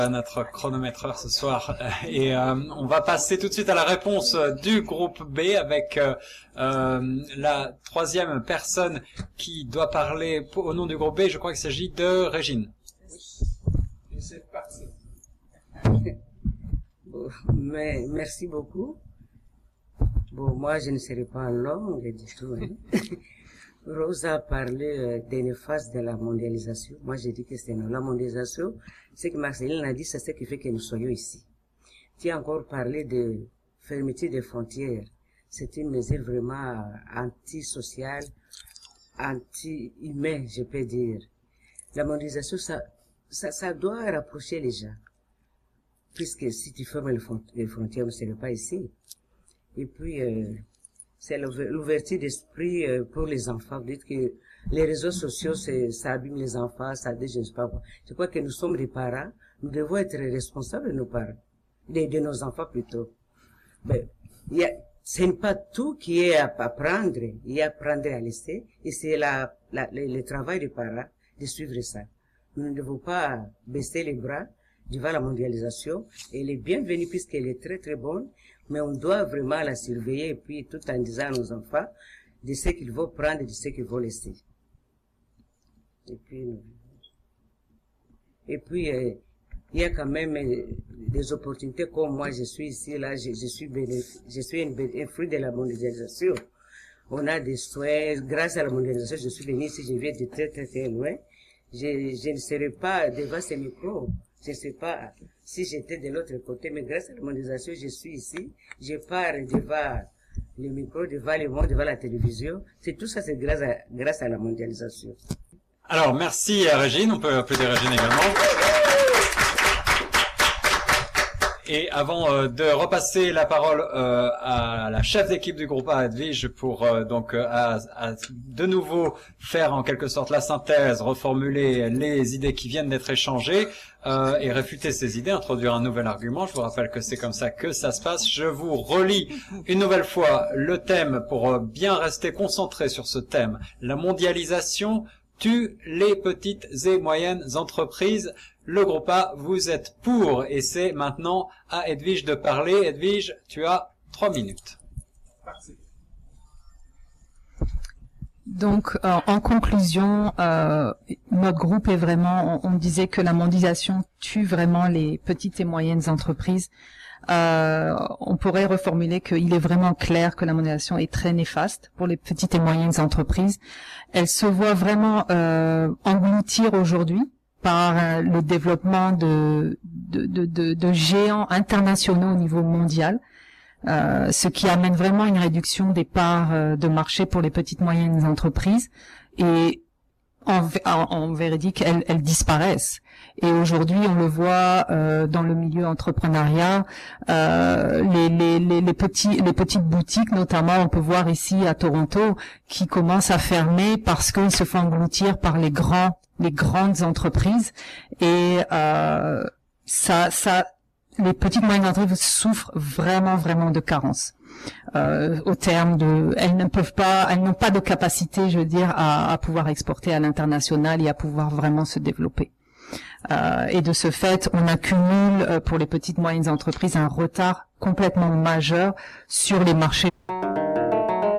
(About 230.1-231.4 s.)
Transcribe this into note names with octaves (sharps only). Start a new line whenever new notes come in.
F#3
G2
D#3
A#2
A3
F#3
G#3